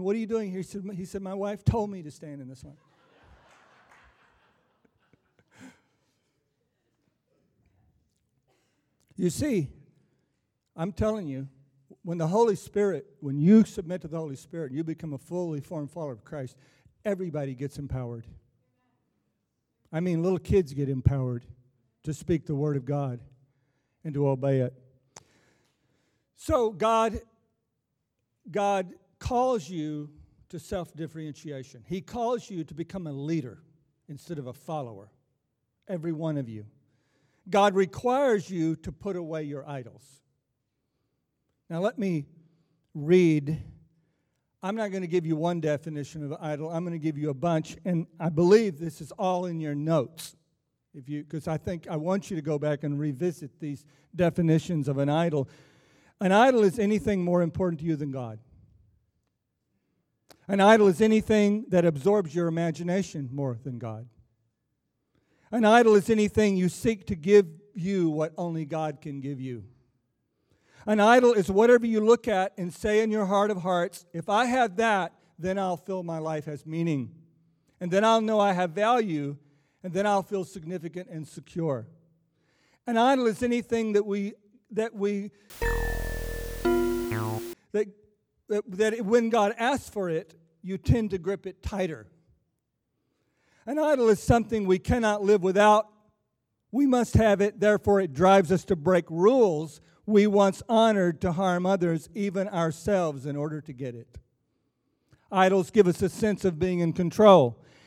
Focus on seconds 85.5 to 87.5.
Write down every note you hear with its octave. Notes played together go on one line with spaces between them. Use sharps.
E1 A#4 A6
B3 F4
A2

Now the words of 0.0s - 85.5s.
What are you doing here? He said, he said My wife told me to stand in this line. you see, I'm telling you, when the Holy Spirit, when you submit to the Holy Spirit, and you become a fully formed follower of Christ, everybody gets empowered. I mean, little kids get empowered to speak the Word of God and to obey it. So, God, God calls you to self differentiation. He calls you to become a leader instead of a follower. Every one of you. God requires you to put away your idols. Now, let me read. I'm not going to give you one definition of idol. I'm going to give you a bunch, and I believe this is all in your notes. If you, because I think I want you to go back and revisit these definitions of an idol. An idol is anything more important to you than God. An idol is anything that absorbs your imagination more than God. An idol is anything you seek to give you what only God can give you. An idol is whatever you look at and say in your heart of hearts, if I have that, then I'll feel my life has meaning. And then I'll know I have value, and then I'll feel significant and secure. An idol is anything that we that we